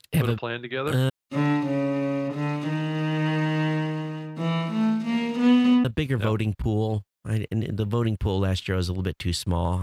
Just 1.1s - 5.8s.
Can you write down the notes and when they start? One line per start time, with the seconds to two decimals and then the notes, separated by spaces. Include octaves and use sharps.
1.33 D3
1.66 C#3
2.34 D3
2.68 D#3
4.37 E3
4.71 A3
5.05 A#3
5.39 B3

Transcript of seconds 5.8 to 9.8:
A bigger Yeah. voting pool. I, and the voting pool last year was a little bit too small.